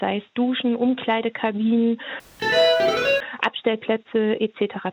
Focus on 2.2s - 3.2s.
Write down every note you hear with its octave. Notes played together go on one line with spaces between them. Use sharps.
A4
B4 E5
G4
A4
B4
C#5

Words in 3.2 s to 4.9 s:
Abstellplätze etc.